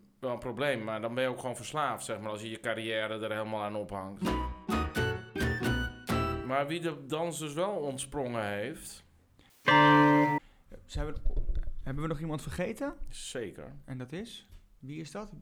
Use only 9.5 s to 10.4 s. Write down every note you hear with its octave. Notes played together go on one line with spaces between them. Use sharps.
D3 C5 D5 A#5 B6